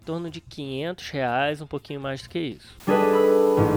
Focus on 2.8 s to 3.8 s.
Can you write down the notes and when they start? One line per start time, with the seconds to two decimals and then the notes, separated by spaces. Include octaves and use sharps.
2.87 G3 D4 G#4 A4 B4 D#5
3.13 B5 E6
3.57 A1 G#2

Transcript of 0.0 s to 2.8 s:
torno de 500 reais, um pouquinho mais do que isso.